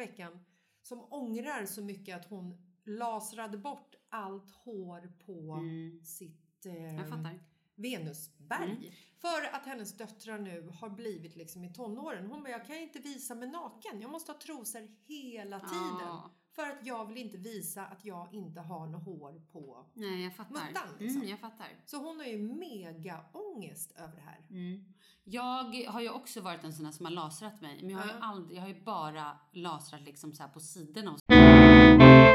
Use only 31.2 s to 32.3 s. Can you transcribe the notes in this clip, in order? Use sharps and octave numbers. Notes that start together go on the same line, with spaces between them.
D2 C3 B3 D#4
C3 A3 C5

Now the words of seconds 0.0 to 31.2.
veckan som ångrar så mycket att hon lasrade bort allt hår på sitt eh, Mm. Jag fattar. Venusberg. Mm. För att hennes döttrar nu har blivit liksom i tonåren. Hon bara, jag kan inte visa mig naken. Jag måste ha trosor hela tiden. Ja. För att jag vill inte visa att jag inte har något hår på Nej, jag fattar. Muttan, liksom. mm, jag fattar. så hon har ju mega ångest över det här. Mm. Jag har ju också varit en sån här som har lasrat mig. Men jag har, ju, aldrig, jag har ju bara lasrat liksom så på sidorna och